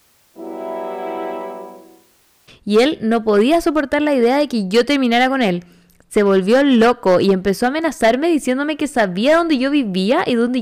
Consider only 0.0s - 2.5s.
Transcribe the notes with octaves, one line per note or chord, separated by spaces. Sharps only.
F#3 G3 B3 E4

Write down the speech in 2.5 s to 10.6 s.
Y él no podía soportar la idea de que yo terminara con él. Se volvió loco y empezó a amenazarme diciéndome que sabía dónde yo vivía y dónde